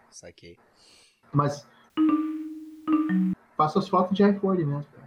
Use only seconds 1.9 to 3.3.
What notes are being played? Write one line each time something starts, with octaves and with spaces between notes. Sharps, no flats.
D#4
D4
D#4
D4
F#3